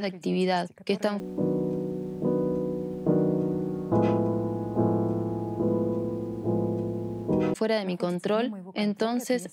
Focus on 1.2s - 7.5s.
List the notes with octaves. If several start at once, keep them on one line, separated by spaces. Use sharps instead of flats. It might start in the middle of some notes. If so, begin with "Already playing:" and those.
Already playing: F#3 B3 D4
D#3 F#3 B3 D4
D#3 F#3 B3 D4
D#3 F#3 B3 D4
A2 F3 G#3 B3
A2 F3 G#3 B3
A2 F3 G#3 B3
A2 F3 G#3 B3
D#3 G3 B3 D#4 F#4